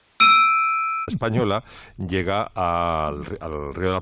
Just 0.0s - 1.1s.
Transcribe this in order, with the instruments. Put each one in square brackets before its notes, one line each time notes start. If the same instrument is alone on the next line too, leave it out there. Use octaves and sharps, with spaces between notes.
[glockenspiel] E6 D7 D#7